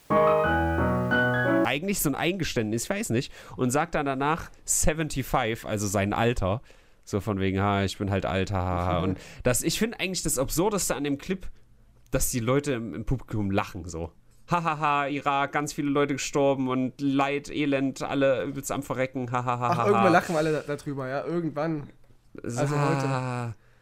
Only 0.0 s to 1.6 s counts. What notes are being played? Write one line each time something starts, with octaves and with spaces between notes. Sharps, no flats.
D#3 G#3 D#4 C#6
D#6
E2 F#6
B2 F#3
B2 F#6
G#6
F#3 C#4 E4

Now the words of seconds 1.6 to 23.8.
eigentlich so ein Eingeständnis, ich weiß nicht. Und sagt dann danach 75, also sein Alter. So von wegen, ha, ich bin halt alter, haha. Und das, ich finde eigentlich das Absurdeste an dem Clip, dass die Leute im, im Publikum lachen, so. Hahaha, Irak, ganz viele Leute gestorben und Leid, Elend, alle übelst am Verrecken, hahaha. Ach, irgendwann lachen wir alle darüber, ja, irgendwann. Also heute.